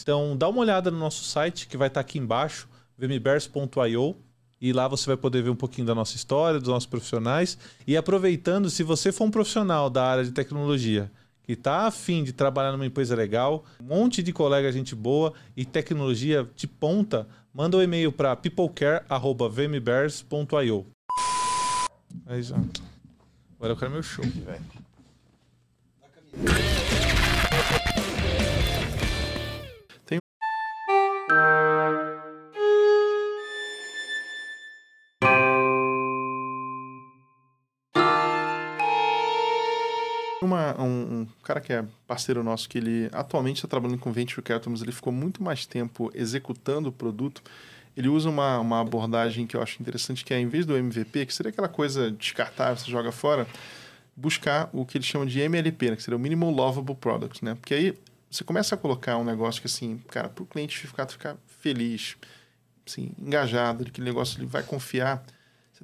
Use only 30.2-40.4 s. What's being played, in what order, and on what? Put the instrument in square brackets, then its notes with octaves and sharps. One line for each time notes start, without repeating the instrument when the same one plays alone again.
[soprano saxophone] A5
G4
[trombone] D#3 [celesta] E6 G6
[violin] G#4
A6
[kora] C3 G4 [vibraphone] C6 [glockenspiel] D7 D#7
[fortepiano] D#3 F4 [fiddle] A5 [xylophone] D6 E6
[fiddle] A4 A#4 [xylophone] G#5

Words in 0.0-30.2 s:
Então, dá uma olhada no nosso site que vai estar tá aqui embaixo, vmbears.io e lá você vai poder ver um pouquinho da nossa história, dos nossos profissionais. E aproveitando, se você for um profissional da área de tecnologia que está afim de trabalhar numa empresa legal, um monte de colega gente boa e tecnologia de ponta, manda o um e-mail para peoplecare.vmbears.io. Aí já. Agora eu quero meu show, velho. Tem